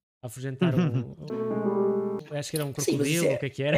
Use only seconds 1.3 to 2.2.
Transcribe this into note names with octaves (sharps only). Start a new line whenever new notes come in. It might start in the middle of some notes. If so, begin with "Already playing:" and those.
Already playing: B2 A3
G#3
G3